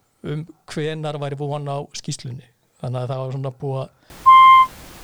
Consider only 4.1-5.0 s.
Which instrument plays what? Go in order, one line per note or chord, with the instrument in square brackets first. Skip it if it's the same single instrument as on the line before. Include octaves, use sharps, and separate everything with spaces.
[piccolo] C6